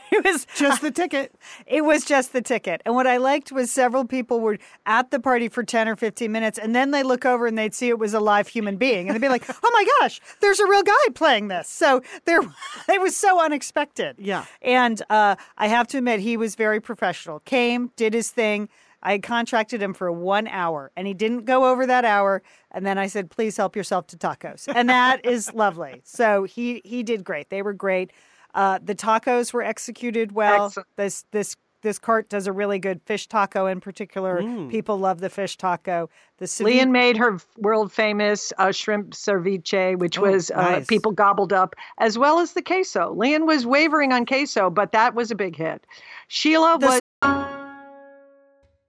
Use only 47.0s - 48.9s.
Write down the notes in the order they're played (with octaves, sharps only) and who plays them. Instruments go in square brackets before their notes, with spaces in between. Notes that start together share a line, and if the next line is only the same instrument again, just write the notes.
[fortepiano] C#4 C#5 C#6 F6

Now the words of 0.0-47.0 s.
It was Just the ticket. It was just the ticket. And what I liked was several people were at the party for 10 or 15 minutes and then they look over and they'd see it was a live human being and they'd be like, "Oh my gosh, there's a real guy playing this." So there it was so unexpected. Yeah. And uh, I have to admit he was very professional. Came, did his thing. I contracted him for 1 hour and he didn't go over that hour and then I said, "Please help yourself to tacos." And that is lovely. So he he did great. They were great. Uh, the tacos were executed well. Excellent. This this this cart does a really good fish taco in particular. People love the fish taco. The ceviche- Lian made her world famous uh, shrimp ceviche, which Oh, was uh, nice. people gobbled up, as well as the queso. Lian was wavering on queso, but that was a big hit. Sheila the was.